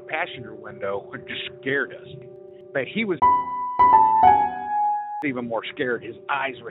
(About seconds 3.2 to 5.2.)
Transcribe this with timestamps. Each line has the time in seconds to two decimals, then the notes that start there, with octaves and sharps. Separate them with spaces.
3.22 B5
3.79 B5
3.93 A5
4.23 F#5
4.27 G#5